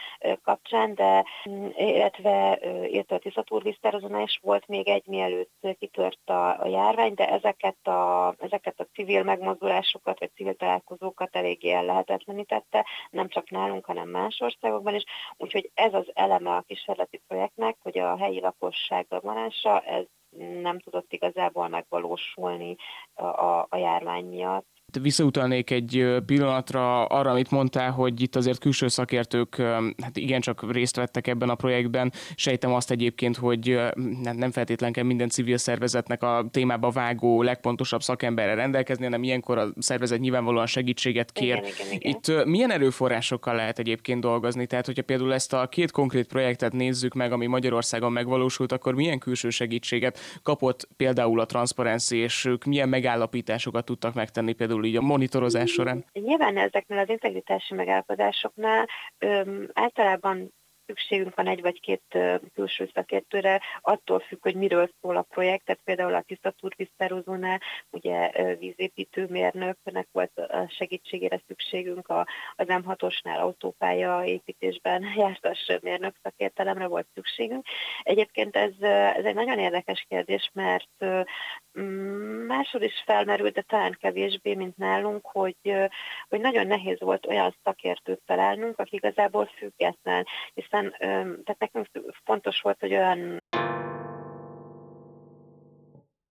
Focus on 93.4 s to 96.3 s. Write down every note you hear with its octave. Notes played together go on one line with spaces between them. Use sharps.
G1 A#2 E3 F4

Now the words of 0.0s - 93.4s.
kapcsán, de mm, illetve illetve a Tiszatúr is volt még egy, mielőtt kitört a, a járvány, de ezeket a, ezeket a civil megmozdulásokat, vagy civil találkozókat eléggé ellehetetlenítette, nem csak nálunk, hanem más országokban is. Úgyhogy ez az eleme a kísérleti projektnek, hogy a helyi lakosság bevonása, ez nem tudott igazából megvalósulni a, a, járvány miatt visszautalnék egy pillanatra arra, amit mondtál, hogy itt azért külső szakértők hát igencsak részt vettek ebben a projektben. Sejtem azt egyébként, hogy nem feltétlen kell minden civil szervezetnek a témába vágó legpontosabb szakemberre rendelkezni, hanem ilyenkor a szervezet nyilvánvalóan segítséget kér. Igen, igen, igen. Itt milyen erőforrásokkal lehet egyébként dolgozni? Tehát, hogyha például ezt a két konkrét projektet nézzük meg, ami Magyarországon megvalósult, akkor milyen külső segítséget kapott például a Transparency, és ők milyen megállapításokat tudtak megtenni például így a monitorozás során? Nyilván ezeknél az integritási megállapodásoknál öm, általában szükségünk van egy vagy két külső szakértőre, attól függ, hogy miről szól a projekt, tehát például a tiszta turbisztározónál ugye vízépítőmérnöknek volt a segítségére szükségünk, a, az M6-osnál autópálya építésben jártas mérnök szakértelemre volt szükségünk. Egyébként ez, ez egy nagyon érdekes kérdés, mert máshol is felmerült, de talán kevésbé, mint nálunk, hogy, hogy nagyon nehéz volt olyan szakértőt találnunk, aki igazából független, hiszen tehát nekünk fontos volt, hogy olyan